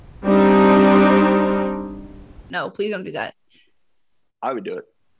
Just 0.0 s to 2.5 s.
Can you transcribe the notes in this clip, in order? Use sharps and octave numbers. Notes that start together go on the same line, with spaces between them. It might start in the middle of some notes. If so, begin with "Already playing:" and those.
G3 C4 D4 D#4